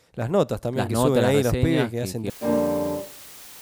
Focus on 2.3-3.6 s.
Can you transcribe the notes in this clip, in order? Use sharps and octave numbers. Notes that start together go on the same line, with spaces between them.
F2 D3 G3 A#3 C#4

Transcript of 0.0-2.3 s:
las notas también Las que notas, suben ahí los reseñas pibes que, que, hacen que